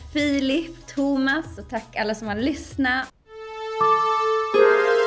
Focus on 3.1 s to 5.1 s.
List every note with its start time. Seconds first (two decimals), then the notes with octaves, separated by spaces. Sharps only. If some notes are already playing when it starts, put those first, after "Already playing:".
3.25 A4
3.81 D6
4.54 G#4 A#4 C5 E5 F5 C6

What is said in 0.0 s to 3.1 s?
Filip, Thomas och tack alla som har lyssnat